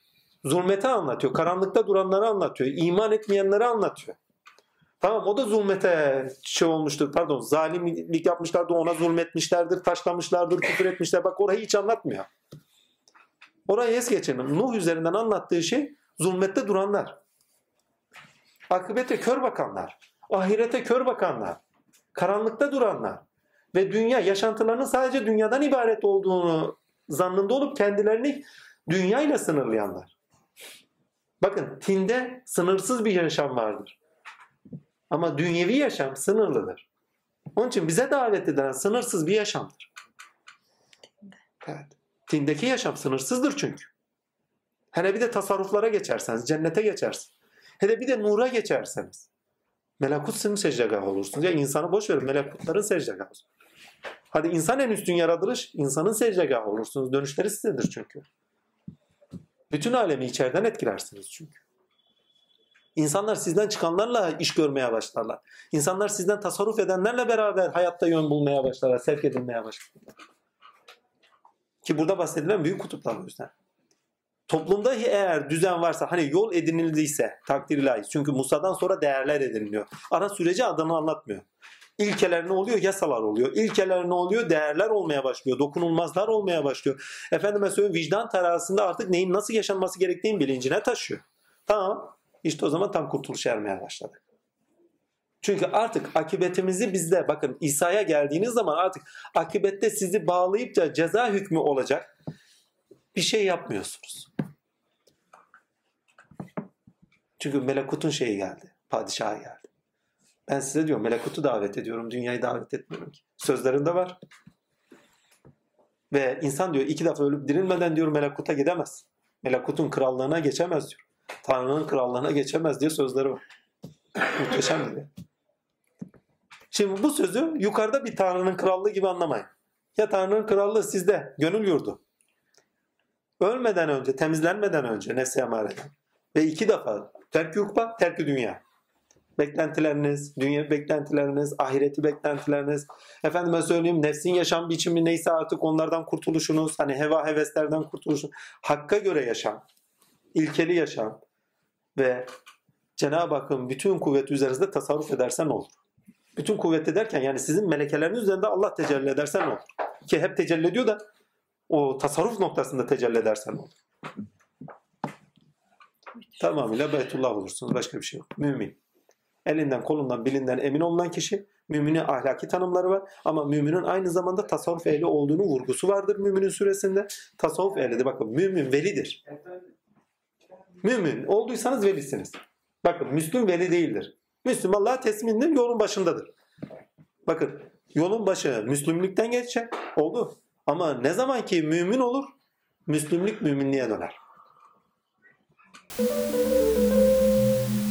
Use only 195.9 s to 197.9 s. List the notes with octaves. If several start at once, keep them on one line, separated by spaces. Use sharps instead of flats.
A3 B4
D5
A3
D4 B4
B1 C5
B1 A4
G#3 B4
B1 C5
B1
G#3
B2
B2
G#3